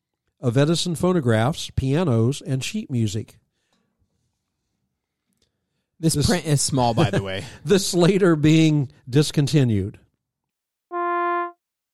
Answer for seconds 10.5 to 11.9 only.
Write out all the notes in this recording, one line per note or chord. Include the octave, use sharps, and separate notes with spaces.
F4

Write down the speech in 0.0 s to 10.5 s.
of Edison phonographs, pianos, and sheet music. This, This- print is small, by the way. this later being discontinued.